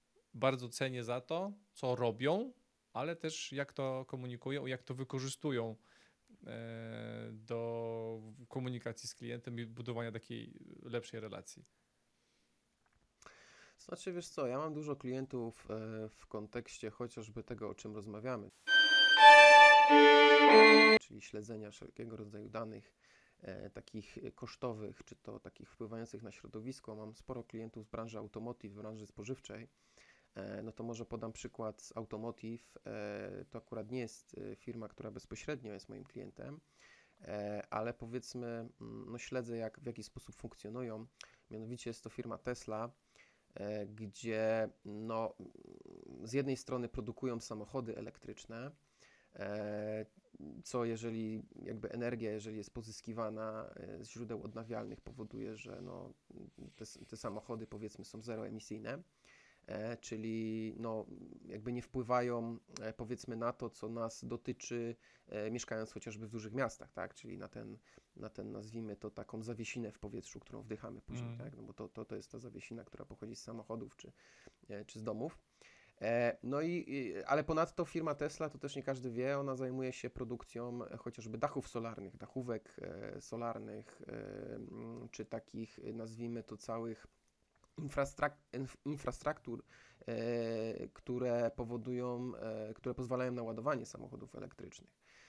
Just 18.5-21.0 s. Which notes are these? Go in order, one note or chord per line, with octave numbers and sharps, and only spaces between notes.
G6
D5 A5
D4 A4
A3 C7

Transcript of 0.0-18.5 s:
bardzo cenię za to, co robią, ale też jak to komunikują, jak to wykorzystują do komunikacji z klientem i budowania takiej lepszej relacji. Znaczy, wiesz co, ja mam dużo klientów e, w kontekście chociażby tego, o czym rozmawiamy,